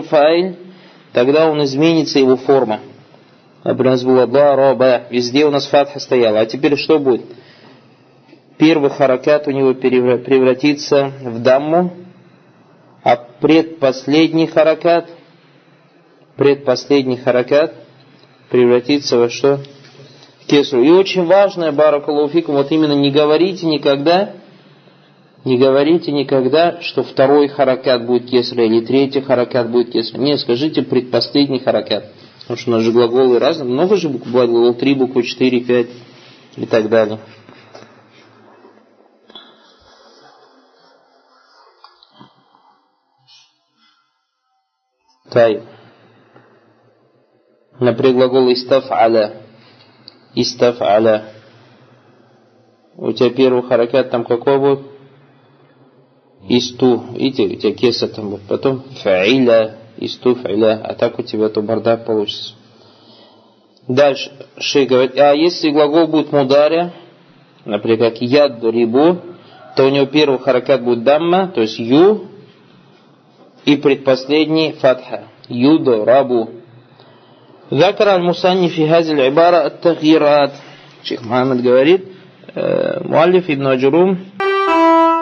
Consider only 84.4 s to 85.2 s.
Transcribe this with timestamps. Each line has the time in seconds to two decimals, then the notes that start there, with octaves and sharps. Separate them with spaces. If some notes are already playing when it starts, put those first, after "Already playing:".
Already playing: G4
84.67 E4